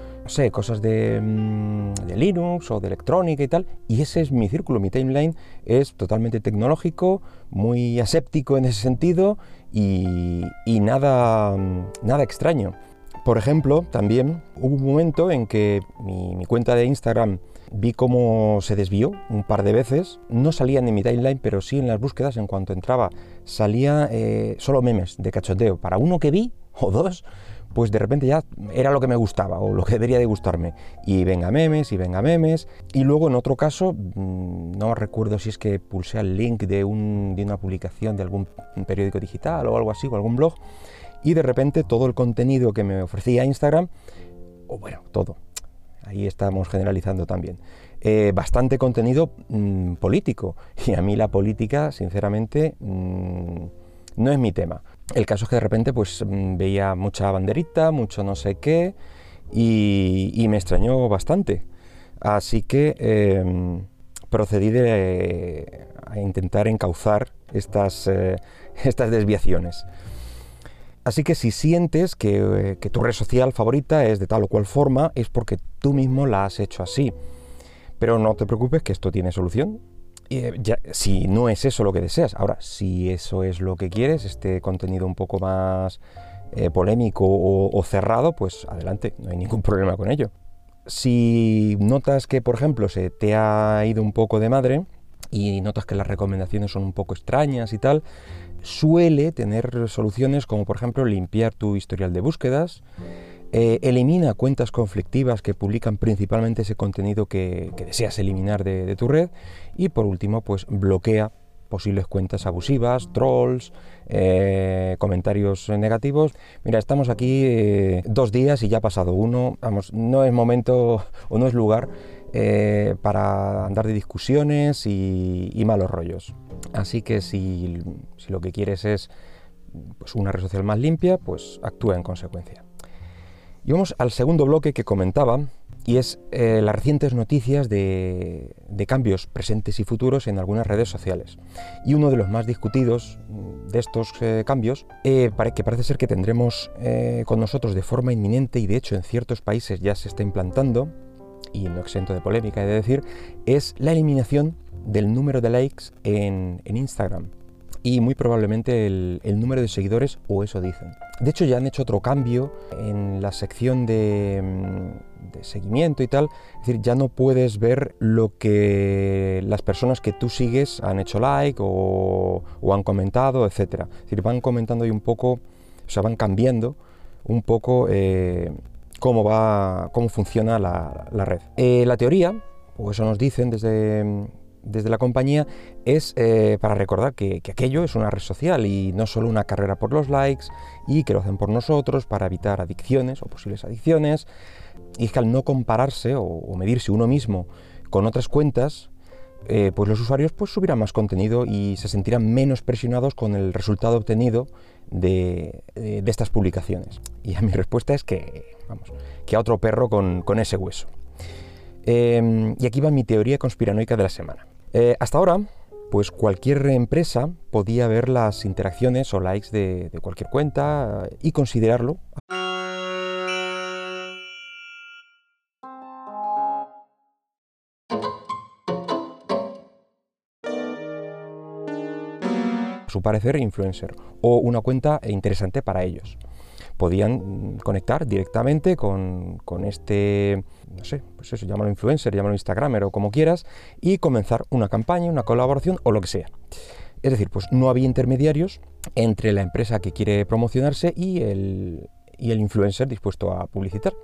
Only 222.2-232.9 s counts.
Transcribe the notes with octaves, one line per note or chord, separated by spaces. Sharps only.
F#3 F6 F7
D7 E7 F#7
C4
A5
G#3
G#5
C#3
A2 G#3 A#3 G5
G#4 B4 C5
C6 C#6
C#3 F3 F#4
C4 D4 E4 G#4 A4 B4
G3 A3 A#3 C4 C#5 G5
D#3 A3 B3 A#4 D5
D#3 G#4
D4
F#3 G3 A#3 B3